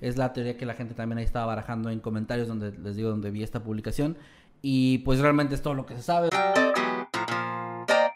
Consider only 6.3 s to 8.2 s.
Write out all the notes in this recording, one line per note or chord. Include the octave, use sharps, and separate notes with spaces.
F#3 G3 G5
C4 A4 D5 D#5
E3 F#3 G#3 B3 G4
A2 F3 A#5
A#2 F3
A#3 C5 D5 D#5 G5 A#5